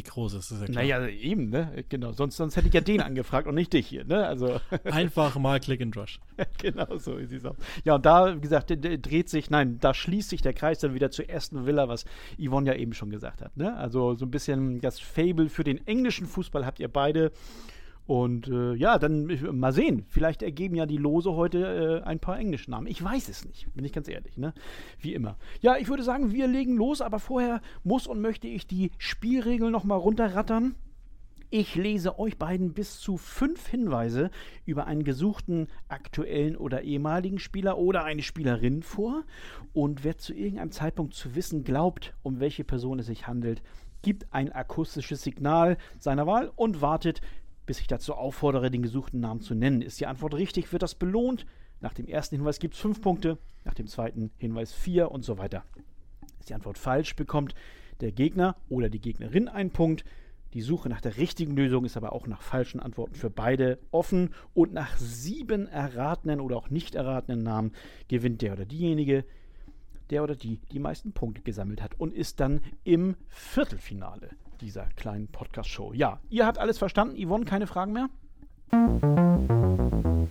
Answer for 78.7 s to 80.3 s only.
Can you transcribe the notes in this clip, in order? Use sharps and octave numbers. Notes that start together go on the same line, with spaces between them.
A#3
A#1
D3
F3
C2
A#2
F#2
B1
A1
E2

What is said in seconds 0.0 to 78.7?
Große, das ist ja klar. Naja, eben, ne? Genau, sonst, sonst hätte ich ja den angefragt und nicht dich hier, ne? Also. Einfach mal Click and Rush. genau, so ist es auch. Ja, und da, wie gesagt, dreht sich, nein, da schließt sich der Kreis dann wieder zur ersten Villa, was Yvonne ja eben schon gesagt hat, ne? Also so ein bisschen das Fable für den englischen Fußball habt ihr beide. Und äh, ja, dann mal sehen. Vielleicht ergeben ja die Lose heute äh, ein paar englische Namen. Ich weiß es nicht, bin ich ganz ehrlich, ne? Wie immer. Ja, ich würde sagen, wir legen los, aber vorher muss und möchte ich die Spielregeln nochmal runterrattern. Ich lese euch beiden bis zu fünf Hinweise über einen gesuchten aktuellen oder ehemaligen Spieler oder eine Spielerin vor. Und wer zu irgendeinem Zeitpunkt zu wissen glaubt, um welche Person es sich handelt, gibt ein akustisches Signal seiner Wahl und wartet, bis ich dazu auffordere, den gesuchten Namen zu nennen. Ist die Antwort richtig, wird das belohnt. Nach dem ersten Hinweis gibt es fünf Punkte, nach dem zweiten Hinweis vier und so weiter. Ist die Antwort falsch, bekommt der Gegner oder die Gegnerin einen Punkt. Die Suche nach der richtigen Lösung ist aber auch nach falschen Antworten für beide offen. Und nach sieben erratenen oder auch nicht erratenen Namen gewinnt der oder diejenige, der oder die die meisten Punkte gesammelt hat und ist dann im Viertelfinale dieser kleinen Podcast-Show. Ja, ihr habt alles verstanden. Yvonne, keine Fragen mehr?